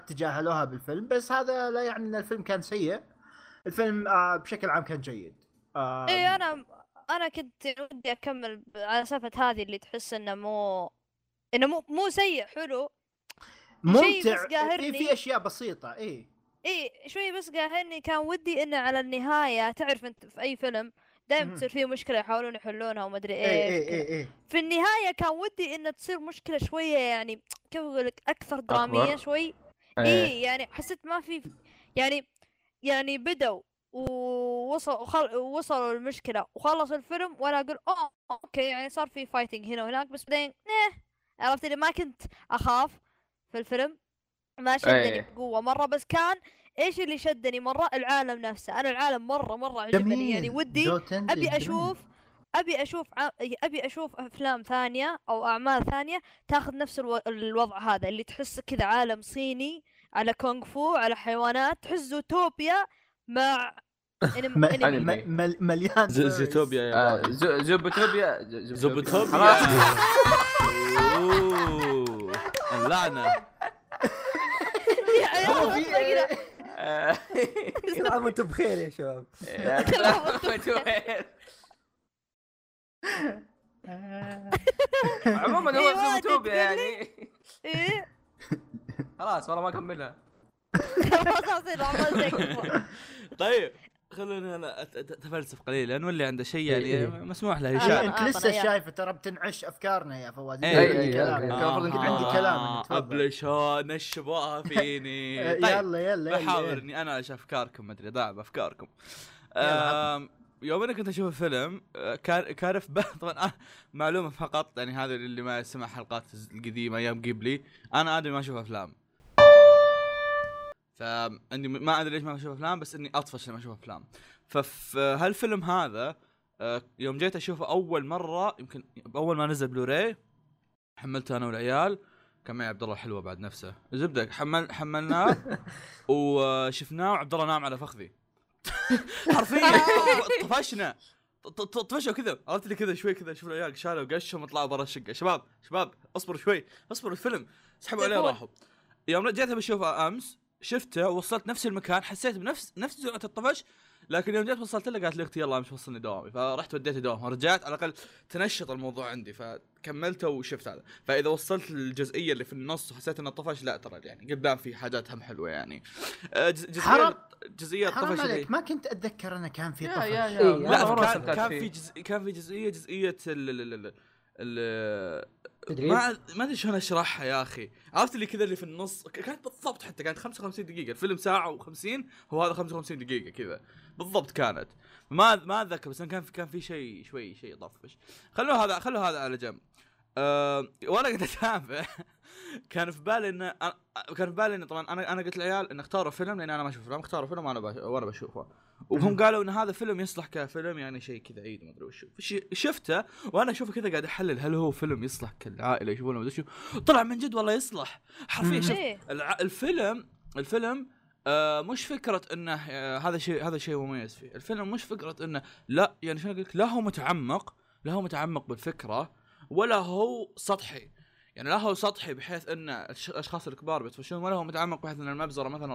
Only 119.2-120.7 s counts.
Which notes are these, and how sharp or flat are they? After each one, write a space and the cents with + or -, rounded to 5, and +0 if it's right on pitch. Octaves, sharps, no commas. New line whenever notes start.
D5 -10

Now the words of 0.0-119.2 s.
تجاهلوها بالفيلم بس هذا لا يعني إن الفيلم كان سيء. الفيلم آه، بشكل عام كان جيد. إيه أنا أنا كنت ودي أكمل على سالفة هذه اللي تحس إنه مو إنه مو مو سيء حلو ممتع. في, في أشياء بسيطة اي إيه شوي بس قاهرني كان ودي إنه على النهاية تعرف أنت في أي فيلم دائما. تصير فيه مشكلة يحاولون يحلونها وما أدري اي إيش اي. اي اي في النهاية كان ودي إنه تصير مشكلة شوية يعني كيف أقول لك أكثر درامية أكبر. شوي إيه. إيه يعني حسيت ما في يعني يعني بدوا ووصلوا وخل... وصلوا المشكلة وخلص الفيلم وأنا أقول أوه okay يعني صار في fighting هنا وهناك بس بعدين نه عرفت اللي ما كنت أخاف في الفيلم. ما شدني إيه. بقوة مرة بس كان إيش اللي شدني مرة؟ العالم نفسه. أنا العالم مرة مرة عجبني. يعني ودي أبي. أشوف أبي أشوف ع- أبي أشوف أفلام ثانية أو أعمال ثانية تاخذ نفس ألو... الوضع هذا اللي تحس كذا عالم صيني على كونغ فو على حيوانات تحس زوتوبيا مع مليان ز- فيرس. زيتوبيا يا آه، زوبوتوبيا زوبوتوبيا اللعنة يا عيال كذا. كل عام وأنتم بخير يا شباب؟ عموما هو زوبوتوبيا يتكلم. يعني إيه خلاص والله ما أكملها خلاص اصير عمال زي كذا. طيب خلونا أنا أتفلسف قليلا واللي عنده شيء يعني إيه. مسموح له إيه، يشارك انت لسه طبعاً. شايفه ترى بتنعش أفكارنا يا فواز إيه، عندي إيه، كلام إيه، كان إيه. المفروض عندي آه، كلام. ابلشوا نشبوها فيني طيب يلا يلا. اني أنا إيش أفكاركم ما أدري ضاع بأفكاركم يوم أنا كنت أشوف الفيلم آه، كان كارف ب- طبعا آه، معلومة فقط يعني هذا اللي ما سمع حلقات القديمة أيام قبلي أنا ادري ما أشوف أفلام